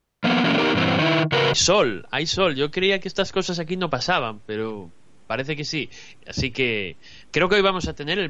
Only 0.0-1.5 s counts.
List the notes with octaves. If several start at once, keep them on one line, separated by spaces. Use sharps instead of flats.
F3 A#3 B3
E3 F#3 A3 A#3 C#4
B3 D#4 G4 A#4
G2 A#2 E3 C4
D#3 E4
C#3 F#4 A#4 B4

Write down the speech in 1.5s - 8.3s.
sol, hay sol. Yo creía que estas cosas aquí no pasaban, pero parece que sí. Así que creo que hoy vamos a tener el